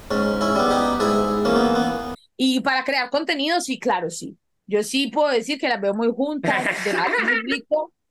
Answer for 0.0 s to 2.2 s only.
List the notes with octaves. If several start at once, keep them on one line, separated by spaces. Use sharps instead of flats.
G#2 C#4
C#4 E4
G3 B3
D#4 G4
G#2 E4 G#4
E3 A#3 C#4
B3
B3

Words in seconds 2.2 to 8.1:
Y para crear contenido, sí, claro, sí. Yo sí puedo decir que las veo muy juntas, de público,